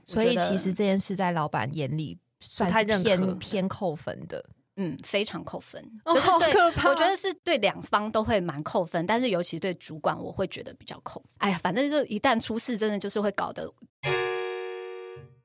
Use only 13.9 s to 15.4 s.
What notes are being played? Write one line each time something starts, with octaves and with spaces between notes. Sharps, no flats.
F#4 G#4 A#4 D5 G#5 C6